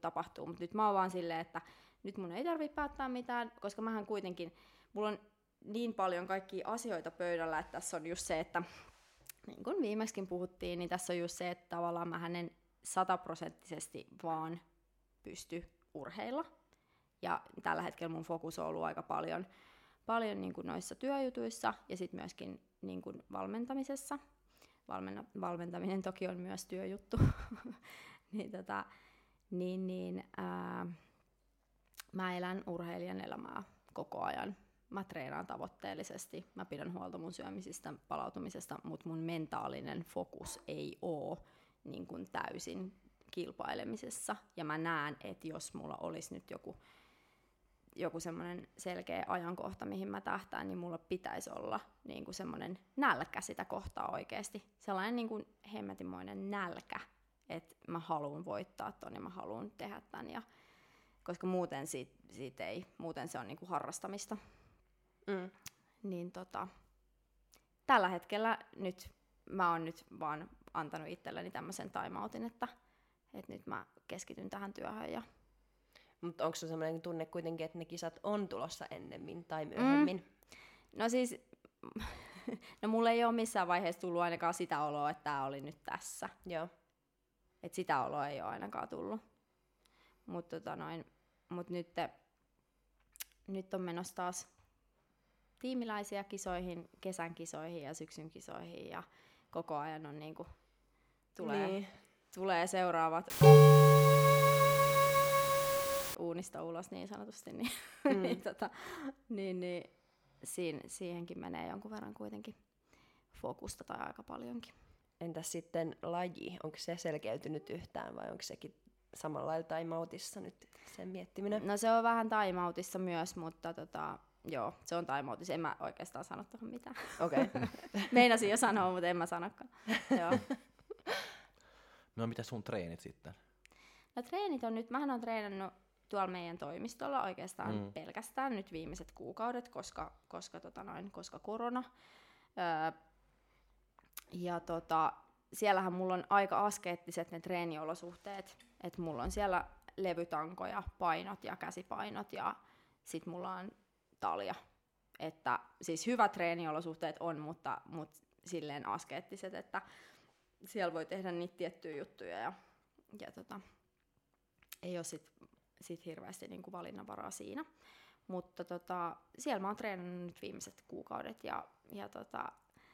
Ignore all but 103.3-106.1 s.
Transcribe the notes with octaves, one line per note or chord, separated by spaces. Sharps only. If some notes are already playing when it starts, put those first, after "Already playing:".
D3 A4 C#5 G5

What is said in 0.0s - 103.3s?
tapahtuu. Mutta nyt mä oon vaan silleen, että nyt mun ei tarvitse päättää mitään, koska mähän kuitenkin, mulla on niin paljon kaikkia asioita pöydällä, että tässä on just se, että niin kuin viimeksikin puhuttiin, niin tässä on just se, että tavallaan mä hänen sataprosenttisesti vaan pysty urheilla. Ja tällä hetkellä mun fokus on ollut aika paljon, paljon niin kuin noissa työjutuissa ja sitten myöskin niin kuin valmentamisessa. Valmenna, valmentaminen toki on myös työjuttu. niin, tota, niin, niin ää, mä elän urheilijan elämää koko ajan. Mä treenaan tavoitteellisesti, mä pidän huolta mun syömisistä, palautumisesta, mutta mun mentaalinen fokus ei ole niin kuin täysin kilpailemisessa. Ja mä näen, että jos mulla olisi nyt joku, joku semmoinen selkeä ajankohta, mihin mä tähtään, niin mulla pitäisi olla niin kuin semmoinen nälkä sitä kohtaa oikeasti. Sellainen niin kuin hemmetimoinen nälkä, että mä haluan voittaa ton ja mä haluan tehdä tämän. Ja, koska muuten siitä, siitä ei, muuten se on niin kuin harrastamista. Mm. Niin tota, tällä hetkellä nyt mä oon nyt vaan antanut itselleni tämmöisen timeoutin, että, että nyt mä keskityn tähän työhön. Ja... Mutta onko se sellainen tunne kuitenkin, että ne kisat on tulossa ennemmin tai myöhemmin? Mm. No siis, no mulle ei ole missään vaiheessa tullut ainakaan sitä oloa, että tämä oli nyt tässä. Joo. Et sitä oloa ei ole ainakaan tullut. Mutta tota noin, mut nyt, nyt on menossa taas tiimiläisiä kisoihin, kesän kisoihin ja syksyn kisoihin ja koko ajan on niinku, tulee, niin. tulee seuraavat